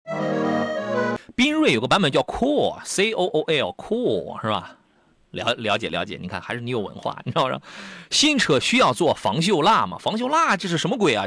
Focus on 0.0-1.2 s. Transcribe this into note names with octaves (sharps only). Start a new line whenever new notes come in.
G#2 D#3 G3 A#3 E5
D#5
C#5
D#5
A#2 G#3 C#5
B4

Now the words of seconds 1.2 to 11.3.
缤瑞有个版本叫 Cool，C O O L，Cool 是吧？了了解了解，你看还是你有文化，你知道吗？新车需要做防锈蜡吗？防锈蜡这是什么鬼啊？